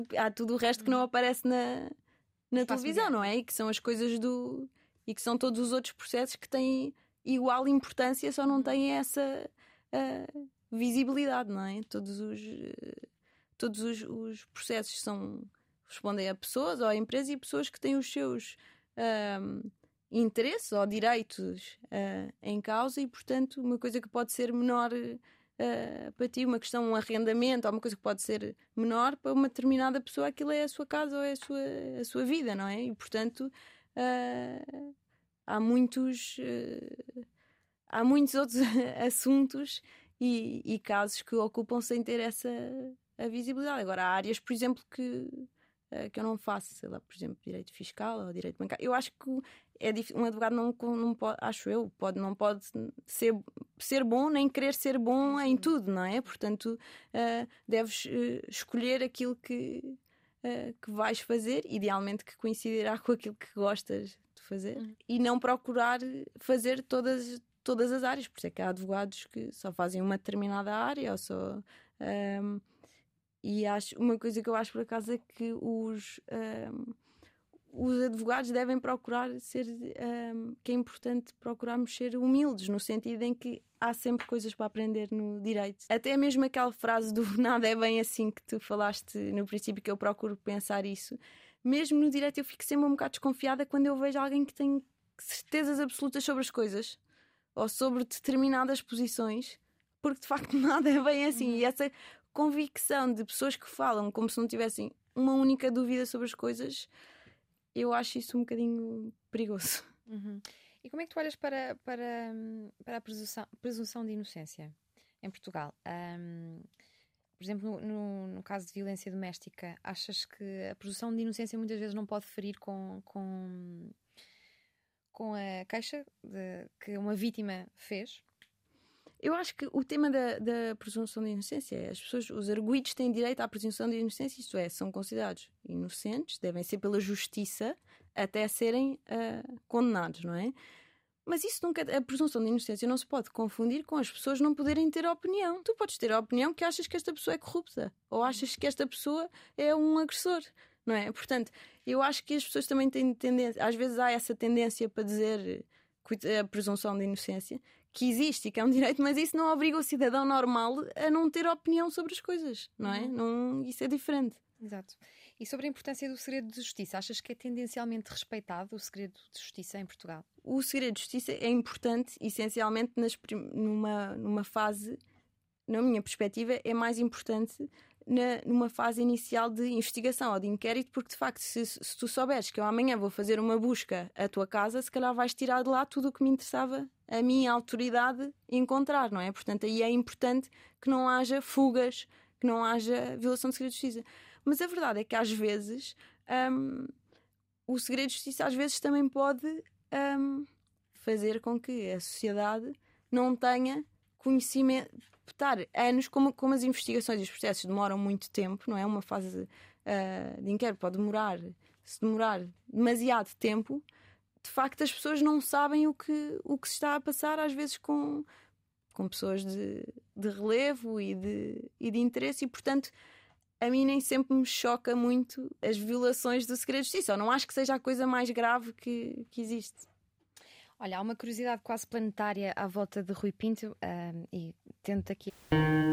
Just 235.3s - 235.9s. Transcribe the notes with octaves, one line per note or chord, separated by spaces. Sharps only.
D#3